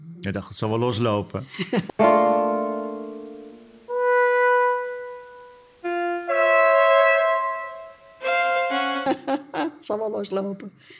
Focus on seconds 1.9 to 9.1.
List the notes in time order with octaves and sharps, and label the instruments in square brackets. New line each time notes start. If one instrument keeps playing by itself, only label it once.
[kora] A3 A#3 D4 F4
[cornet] B4
[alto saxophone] F4
[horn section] C5 E5 [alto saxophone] C#5
[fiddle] C5 F5
C#4 F#5